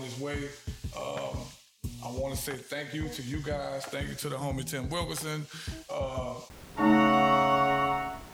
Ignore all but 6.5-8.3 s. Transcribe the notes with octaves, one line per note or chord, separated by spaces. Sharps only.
C#3 A3 D#4 E5 F#5 A5 A#5 C#6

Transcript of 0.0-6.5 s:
its way. Um, I want to say thank you to you guys. Thank you to the homie Tim Wilkerson. Uh,